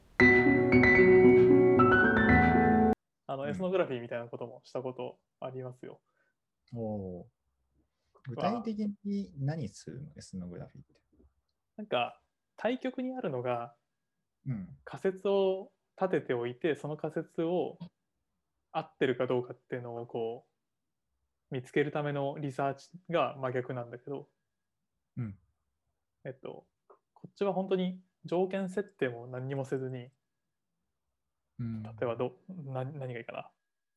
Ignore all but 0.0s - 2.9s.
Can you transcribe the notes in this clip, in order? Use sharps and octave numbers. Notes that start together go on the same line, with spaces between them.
B2 B6
C#4
B2 C#7
B6
F#3 C#7
B2
C#4
B2 E6
F#6
A3 G6
A6
E2 B6
A3